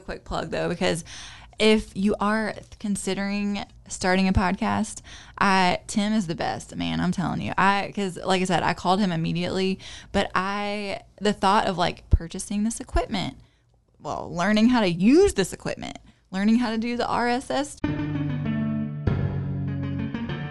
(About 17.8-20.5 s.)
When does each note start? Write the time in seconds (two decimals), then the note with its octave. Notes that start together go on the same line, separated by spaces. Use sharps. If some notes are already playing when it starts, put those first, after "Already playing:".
17.83 G2 D4
17.88 D3
17.99 D4
18.15 C#4
18.29 B3
18.45 A3
19.07 F#2 C#3
19.68 G#3
19.83 G#3
19.99 A3
20.14 A#3
20.29 D3 F3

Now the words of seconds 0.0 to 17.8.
quick plug though, because if you are considering starting a podcast, I Tim is the best, man. I'm telling you. I because like I said, I called him immediately, but I the thought of like purchasing this equipment, well, learning how to use this equipment. learning how to do the RSS